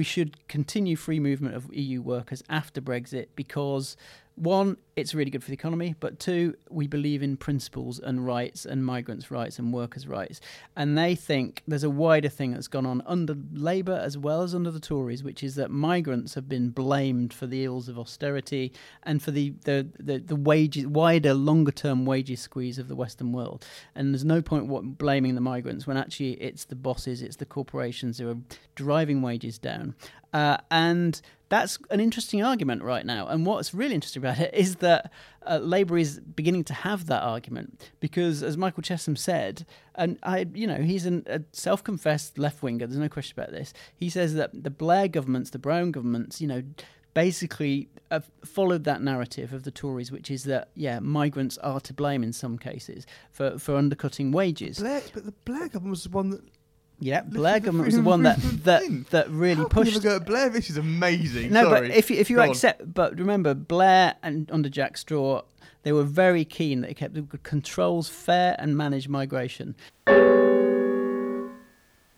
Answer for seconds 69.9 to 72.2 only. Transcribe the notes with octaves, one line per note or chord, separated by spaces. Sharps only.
G3 G#3 B3 C#5 A6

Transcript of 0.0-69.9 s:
should continue free movement of EU workers after Brexit because one, it's really good for the economy, but two, we believe in principles and rights and migrants' rights and workers' rights. And they think there's a wider thing that's gone on under Labour as well as under the Tories, which is that migrants have been blamed for the ills of austerity and for the, the, the, the wages, wider, longer term wages squeeze of the Western world. And there's no point what, blaming the migrants when actually it's the bosses, it's the corporations who are driving wages down. Uh, and that's an interesting argument right now. And what's really interesting about it is that uh, Labour is beginning to have that argument because, as Michael Chessum said, and I, you know, he's an, a self-confessed left winger. There's no question about this. He says that the Blair governments, the Brown governments, you know, basically uh, followed that narrative of the Tories, which is that yeah, migrants are to blame in some cases for for undercutting wages. Blair, but the Blair government was the one that yeah, Blair government was the one that that, that really How pushed. Can you go, Blair, this is amazing. No, Sorry. but if you, if you Go on. accept, but remember Blair and under Jack Straw, they were very keen that they kept the controls fair and managed migration.